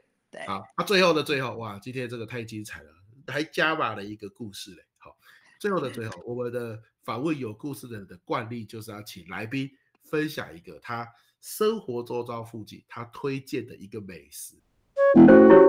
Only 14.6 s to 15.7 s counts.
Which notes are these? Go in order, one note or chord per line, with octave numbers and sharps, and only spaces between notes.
C#5
E1 E4
A2 C#4 F#4 C5 G5
E4 G4 C#5